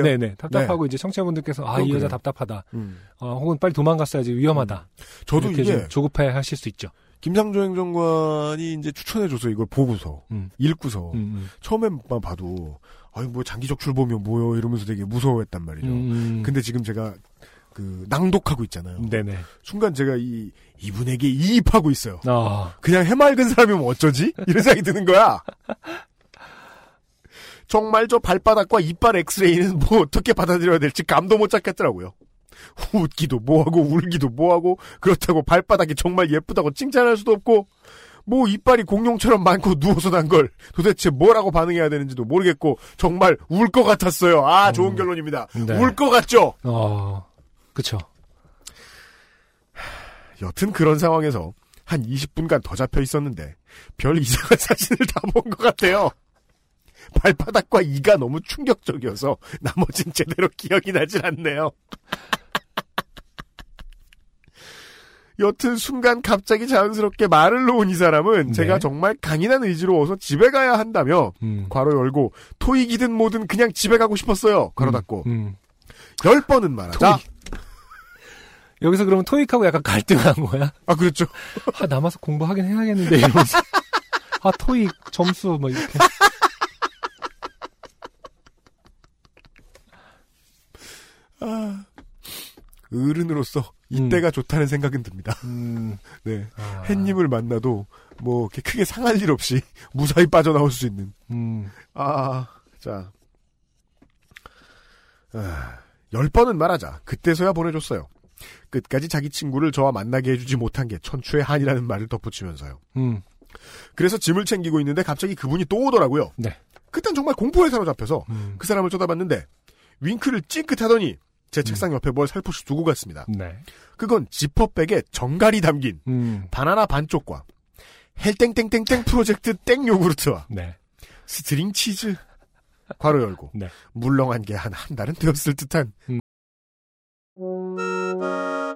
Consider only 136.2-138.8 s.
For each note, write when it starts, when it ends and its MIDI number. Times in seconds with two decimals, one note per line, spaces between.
137.39 138.61 54
137.78 138.11 70
137.78 138.11 88
138.21 138.71 61
138.21 138.71 70
138.21 138.71 75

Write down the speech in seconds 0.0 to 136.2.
네네 답답하고 이제 청취자분들께서 아 이 여자 그래요. 답답하다. 음. 어, 혹은 빨리 도망갔어야지 위험하다. 저도 이렇게 이게 좀 조급해 하실 수 있죠. 김상조 행정관이 이제 추천해줘서 이걸 보고서, 음. 읽고서, 음, 음. 처음에만 봐도, 아니, 뭐 장기적 출범이면 뭐요? 이러면서 되게 무서워했단 말이죠. 음, 근데 지금 제가, 그, 낭독하고 있잖아요. 네네. 순간 제가 이, 이분에게 이입하고 있어요. 아, 그냥 해맑은 사람이면 어쩌지? 이런 생각이 드는 거야. 정말 저 발바닥과 이빨 엑스레이는 뭐 어떻게 받아들여야 될지 감도 못 잡겠더라고요. 웃기도 뭐하고 울기도 뭐하고 그렇다고 발바닥이 정말 예쁘다고 칭찬할 수도 없고 뭐 이빨이 공룡처럼 많고 누워서 난 걸 도대체 뭐라고 반응해야 되는지도 모르겠고 정말 울 것 같았어요. 아 좋은 음. 결론입니다. 네. 울것 같죠? 어, 그쵸. 여튼 그런 상황에서 한 20분간 더 잡혀 있었는데 별 이상한 사진을 다 본 것 같아요. 발바닥과 이가 너무 충격적이어서 나머진 제대로 기억이 나질 않네요. 여튼 순간 갑자기 자연스럽게 말을 놓은 이 사람은 네. 제가 정말 강인한 의지로 어서 집에 가야 한다며 음. 괄호 열고 토익이든 뭐든 그냥 집에 가고 싶었어요. 괄호 닫고 음. 열 번은 말하자. 토익. 여기서 그러면 토익하고 약간 갈등한 거야? 아 그렇죠. 아, 남아서 공부하긴 해야겠는데, 이러면서. 아, 토익 점수, 뭐, 이렇게. 어른으로서 이때가 좋다는 생각은 듭니다. 음. 네. 아. 햇님을 만나도 뭐 이렇게 크게 상할 일 없이 무사히 빠져나올 수 있는. 음. 아, 자. 아, 열 번은 말하자. 그때서야 보내줬어요. 끝까지 자기 친구를 저와 만나게 해주지 못한 게 천추의 한이라는 말을 덧붙이면서요. 음. 그래서 짐을 챙기고 있는데 갑자기 그분이 또 오더라고요. 네. 그땐 정말 공포에 사로잡혀서 음. 그 사람을 쳐다봤는데 윙크를 찡긋하더니 제 책상 옆에 뭘 살포시 두고 갔습니다. 네. 그건 지퍼백에 정갈히 담긴 음. 바나나 반쪽과 헬땡땡땡땡 프로젝트 땡 요구르트와 네. string 치즈 괄호 열고 네. 물렁한 게 한 한 달은 되었을 듯한 음.